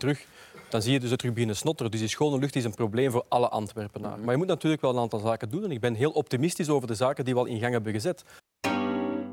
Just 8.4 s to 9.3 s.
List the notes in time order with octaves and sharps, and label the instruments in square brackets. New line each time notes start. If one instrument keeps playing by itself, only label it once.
[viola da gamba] G2 B3 [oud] C#4 D#4 G4